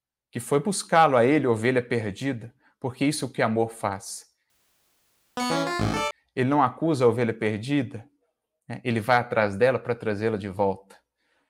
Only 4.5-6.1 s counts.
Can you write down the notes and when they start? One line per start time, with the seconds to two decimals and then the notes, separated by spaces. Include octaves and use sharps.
5.37 B3 C#7
5.50 E3 C#4
5.67 F4
5.79 A1 G#2
5.94 A4 D5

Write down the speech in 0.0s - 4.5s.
que foi buscá-lo a ele, ovelha perdida, porque isso é o que amor faz.